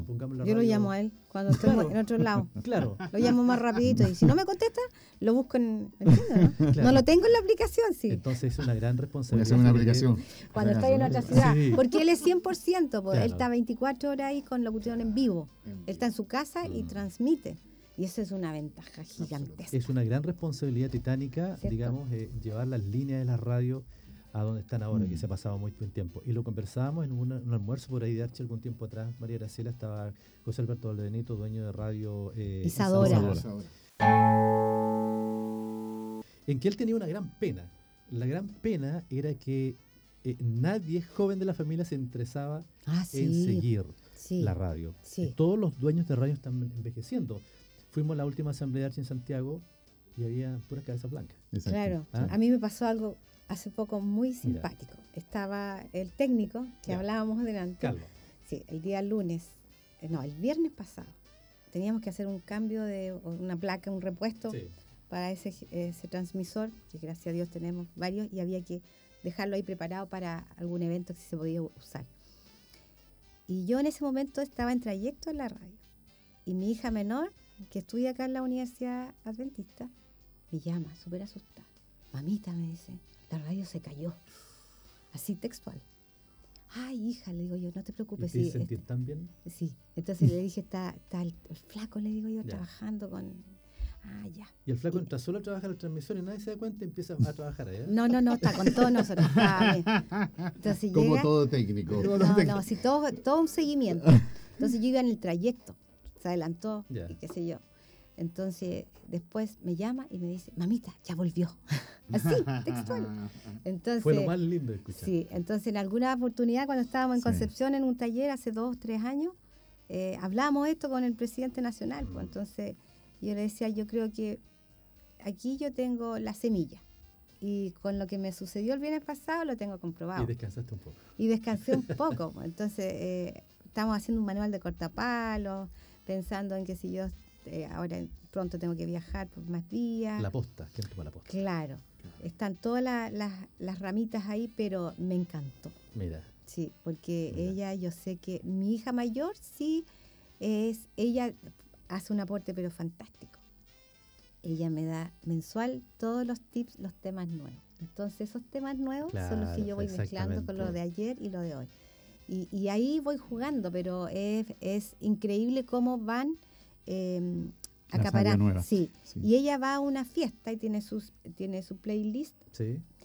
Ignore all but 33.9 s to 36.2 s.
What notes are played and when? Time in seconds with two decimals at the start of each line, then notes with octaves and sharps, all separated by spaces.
34.00 A2 A3 G5 G#5 A6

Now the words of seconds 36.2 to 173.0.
en que él tenía una gran pena. La gran pena era que eh, nadie joven de la familia se interesaba Ah, en seguir sí. la radio. Sí. Todos los dueños de radio están envejeciendo. Fuimos a la última asamblea de Arche en Santiago y había puras cabezas blancas. Exacto. Claro. Ah. A mí me pasó algo hace poco muy simpático. Estaba el técnico que Ya. hablábamos adelante. Calvo. Sí, el día lunes, eh, no, el viernes pasado. Teníamos que hacer un cambio de una placa, un repuesto Sí. para ese, ese transmisor, que gracias a Dios tenemos varios, y había que dejarlo ahí preparado para algún evento que se podía usar. Y yo en ese momento estaba en trayecto en la radio. Y mi hija menor, que estudia acá en la Universidad Adventista, me llama súper asustada. Mamita, me dice, la radio se cayó. Así textual. Ay, hija, le digo yo, no te ¿Y preocupes. te sí, sentir tan bien? Sí, entonces le dije, está, está el, el flaco, le digo yo, Ya. trabajando con... Ah, ya. Y el flaco Y- entra solo a trabajar el transmisor y nadie se da cuenta y empieza a trabajar allá. No, no, no, está con todos nosotros. Entonces Como llega... todo técnico. No, no, sí, todo, todo un seguimiento. Entonces yo iba en el trayecto, se adelantó Ya. y qué sé yo. Entonces después me llama y me dice, mamita, ya volvió. Así, textual. Entonces, Fue lo más lindo de escuchar. Sí, entonces en alguna oportunidad cuando estábamos en Sí. Concepción en un taller hace dos, tres años, eh, hablamos esto con el presidente nacional. pues, entonces yo le decía, yo creo que aquí yo tengo la semilla. Y con lo que me sucedió el viernes pasado lo tengo comprobado. Y descansaste un poco. Y descansé un poco. pues, Entonces eh, estamos haciendo un manual de cortapalos, pensando en que si yo eh, ahora pronto tengo que viajar por más días. La posta, ¿quién toma la posta? Claro, están todas la- las- las ramitas ahí, pero me encantó. Mira, Sí, porque Mira. ella, yo sé que mi hija mayor sí es, ella hace un aporte pero fantástico. Ella me da mensual todos los tips, los temas nuevos. Entonces esos temas nuevos son los que yo voy mezclando con lo de ayer y lo de hoy. Y, y ahí voy jugando, pero es, es increíble cómo van eh, acaparando. Sí. Sí. Y ella va a una fiesta y tiene, sus, tiene su playlist sí.